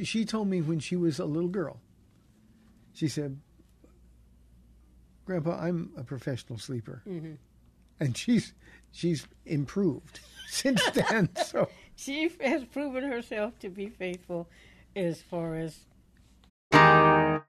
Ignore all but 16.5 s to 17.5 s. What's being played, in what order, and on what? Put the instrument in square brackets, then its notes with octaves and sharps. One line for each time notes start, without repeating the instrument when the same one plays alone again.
[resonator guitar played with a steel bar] E2 D#3 G#3 D#4 [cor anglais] G4